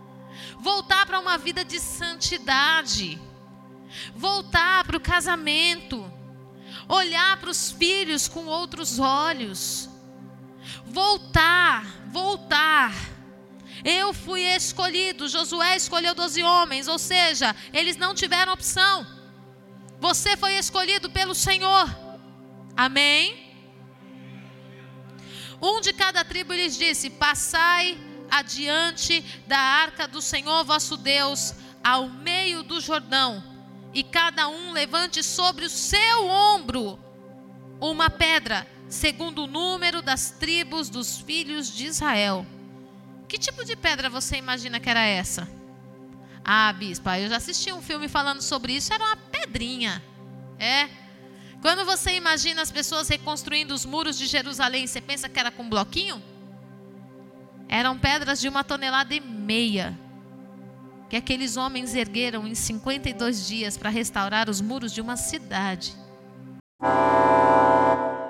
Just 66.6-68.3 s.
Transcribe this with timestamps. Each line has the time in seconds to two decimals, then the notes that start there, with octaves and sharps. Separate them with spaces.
66.82 F#2 C3 C4 D4 E4